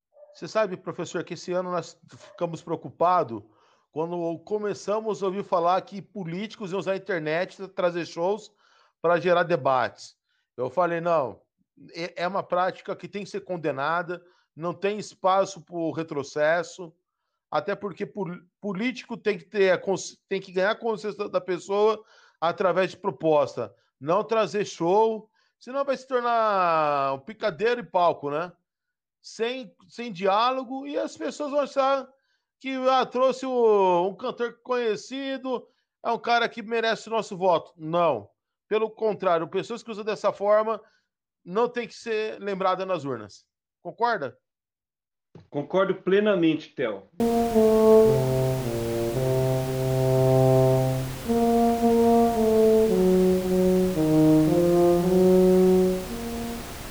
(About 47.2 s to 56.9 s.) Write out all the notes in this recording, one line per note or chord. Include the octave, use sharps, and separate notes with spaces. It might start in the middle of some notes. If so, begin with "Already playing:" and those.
Already playing: A#3
A3
C3
A#2
C3
C3
A#3
A#3
A3
F#3
F#3
D#3
F3
F#3
A#3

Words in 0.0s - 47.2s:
Você sabe, professor, que esse ano nós ficamos preocupados quando começamos a ouvir falar que políticos iam usar a internet trazer shows para gerar debates. Eu falei, não, é, é uma prática que tem que ser condenada, não tem espaço para retrocesso, até porque político tem que ter tem que ganhar a consciência da pessoa através de proposta, não trazer show, senão vai se tornar um picadeiro e palco, né? Sem, sem diálogo e as pessoas vão achar que ah, trouxe o, um cantor conhecido, é um cara que merece o nosso voto. Não. Pelo contrário, pessoas que usam dessa forma não tem que ser lembrada nas urnas. Concorda? Concordo plenamente, Theo.